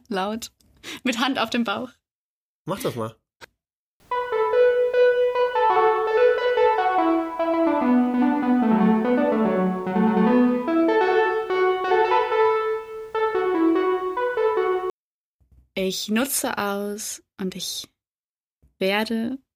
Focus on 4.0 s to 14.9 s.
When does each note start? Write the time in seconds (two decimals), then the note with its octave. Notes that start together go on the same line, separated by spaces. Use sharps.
4.11 B4
4.32 A4
4.53 B4
4.94 B4
5.35 B4
5.55 A4
5.70 F#4
5.76 A4
6.07 A4
6.17 B4
6.38 B4
6.57 A4
6.78 F#4
6.98 E4
7.39 E4
7.53 E4
7.67 D4
7.81 B3
8.14 B3
8.22 D4
8.42 B3
8.62 A3
8.71 F#3
8.80 A3
9.04 B3
9.17 D4
9.32 A3
9.45 F#3
9.86 F#3
9.95 A3
10.07 F#3
10.16 A3
10.26 B3
10.68 E4
10.88 A4
11.01 F#4
11.08 A4
11.50 F#4
11.84 F#4
11.91 A4
12.05 A4
12.11 B4
12.31 A4
13.15 A4
13.35 F#4
13.54 E4
13.75 F#4
14.17 B4
14.37 A4
14.57 F#4